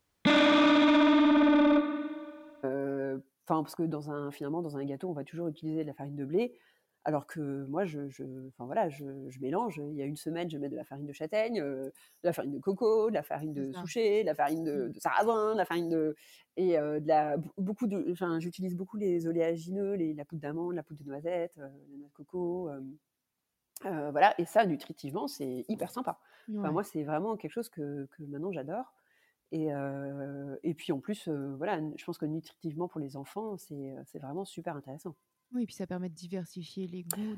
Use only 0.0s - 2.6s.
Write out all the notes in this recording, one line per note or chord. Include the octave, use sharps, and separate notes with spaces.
D4 D#4